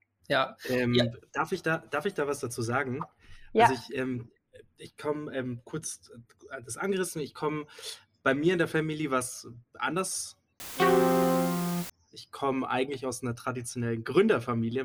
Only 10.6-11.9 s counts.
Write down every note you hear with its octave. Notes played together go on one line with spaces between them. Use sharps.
F3 C4 F#4 G4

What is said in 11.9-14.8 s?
Ich komme eigentlich aus einer traditionellen Gründerfamilie.